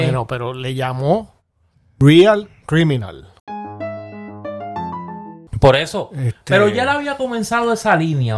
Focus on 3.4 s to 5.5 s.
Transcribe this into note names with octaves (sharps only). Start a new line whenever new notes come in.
G#3 G#5
G#2
G#2 E5
G#3
G#3
G#2
G#2 D5
G#3 F5
F2 A5
F2 B5
G#3 A5
E3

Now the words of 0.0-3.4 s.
Bueno, pero le llamó Real Criminal.